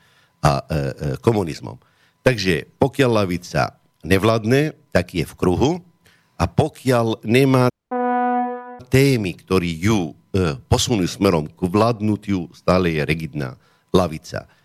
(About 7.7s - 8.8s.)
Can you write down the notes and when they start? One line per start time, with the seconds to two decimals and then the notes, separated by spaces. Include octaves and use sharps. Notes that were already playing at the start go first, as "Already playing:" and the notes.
7.92 B3